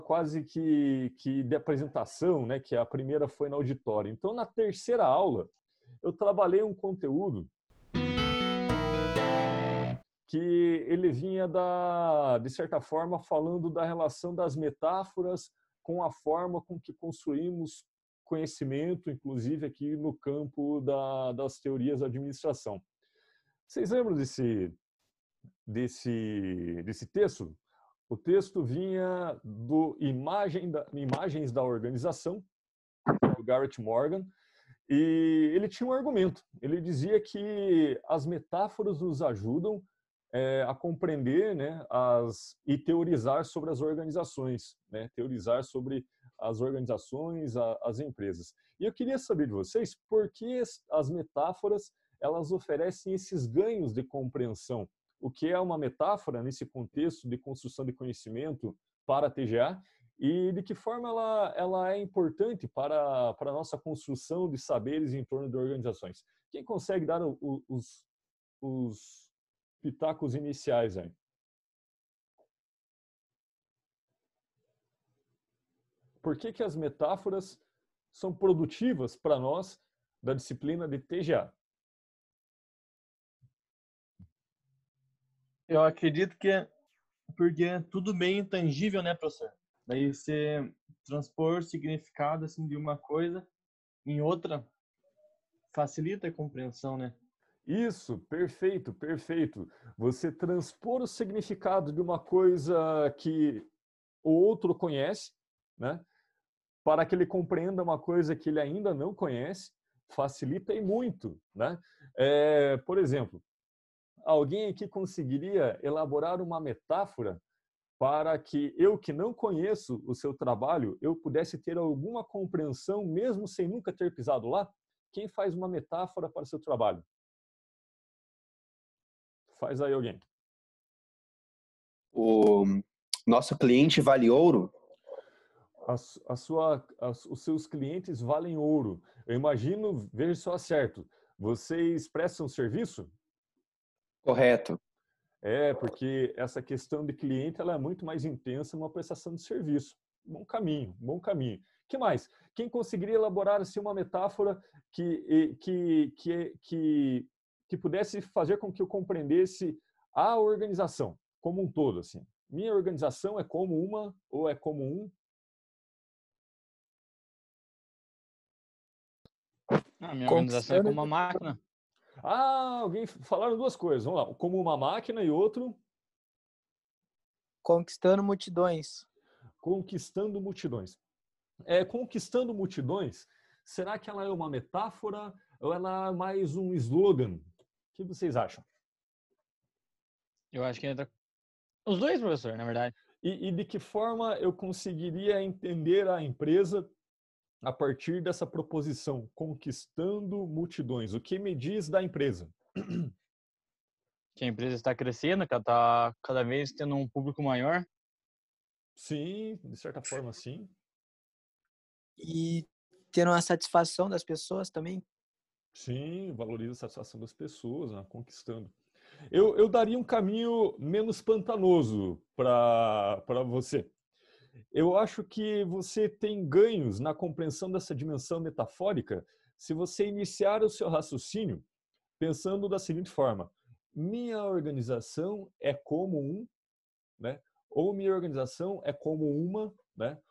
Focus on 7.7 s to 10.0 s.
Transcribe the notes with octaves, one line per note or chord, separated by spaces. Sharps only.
F2 D#3 F3 B3
G#1 C#2 F#2 A4
F#3
A#1 D#3 E4
B4
B1 D3 E3 C4 A4 E5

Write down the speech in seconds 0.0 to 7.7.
quase que, que de apresentação, né, que a primeira foi na auditório. Então, na terceira aula, eu trabalhei um conteúdo